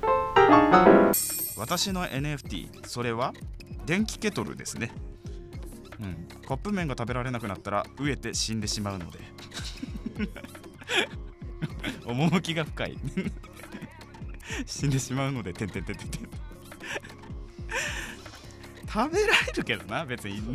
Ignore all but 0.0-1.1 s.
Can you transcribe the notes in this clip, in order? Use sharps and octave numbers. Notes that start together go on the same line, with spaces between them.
A4 C5
G4 G#4 A#4 G5 A#5 E6
D4 D#4 G#4 F5 A5 C#6
F3 F#3 F#5 D#6 E6
F3 G3 G#3 B3 C#4 E4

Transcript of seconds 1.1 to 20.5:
私の NFT それは 電気ケトルですね。うん。カップ麺が食べられなくなったら飢えて死んでしまうので。趣が深い。死んでしまうのでてんてんてんてんてん。食べられるけどな別に。